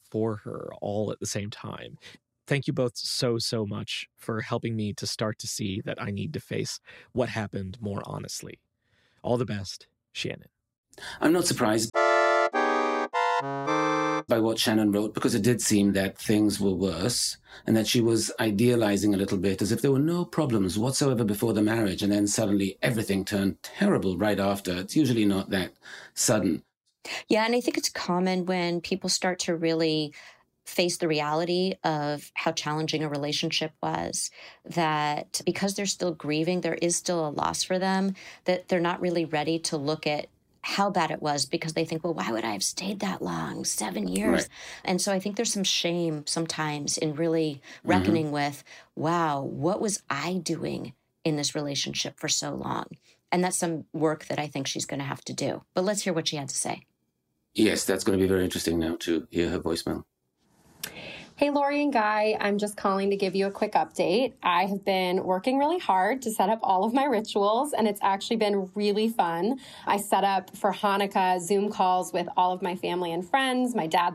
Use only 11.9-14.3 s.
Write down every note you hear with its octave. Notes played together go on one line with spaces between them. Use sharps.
F4 A4 D5 E5 F5
B3 D#4 G4 G#4 C#5 G5
B4 F5 A5 A#5 C6
C#3
D#3 D#4 A4 C5 D6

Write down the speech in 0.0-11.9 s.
for her all at the same time. Thank you both so, so much for helping me to start to see that I need to face what happened more honestly. All the best, Shannon. I'm not surprised